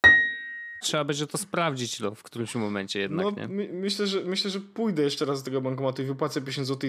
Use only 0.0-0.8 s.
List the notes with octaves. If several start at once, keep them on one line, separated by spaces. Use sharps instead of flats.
A#6